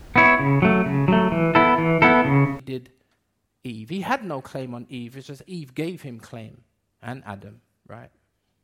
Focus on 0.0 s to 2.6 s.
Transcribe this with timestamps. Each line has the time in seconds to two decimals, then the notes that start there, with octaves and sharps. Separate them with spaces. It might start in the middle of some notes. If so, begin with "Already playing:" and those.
0.16 B3 E4 C#5
0.39 C#3
0.62 F#3 A3
0.86 C#3
1.08 F#3 A3
1.32 E3
1.55 B3 E4 A4
1.78 E3
2.02 B3 E4 A4
2.25 C#3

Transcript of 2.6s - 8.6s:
did Eve. He had no claim on Eve. It's just Eve gave him claim, and Adam, right?